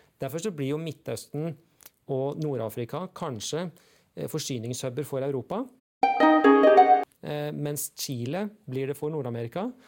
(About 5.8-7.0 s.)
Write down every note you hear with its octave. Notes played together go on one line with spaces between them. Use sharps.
G5
D#4 D#5
C#4 G#4 C#5
G4 D#5
F#5